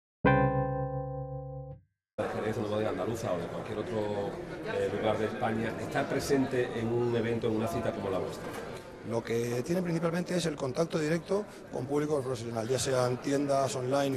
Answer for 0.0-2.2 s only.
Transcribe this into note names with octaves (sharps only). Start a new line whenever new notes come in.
C2 C#3 B4 C5 G5 A6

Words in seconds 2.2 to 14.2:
de Jerez, una bodega andaluza o de cualquier otro eh, lugar de España estar presente en un evento, en una cita como la vuestra? Lo que tiene principalmente es el contacto directo con público profesional, ya sean tiendas online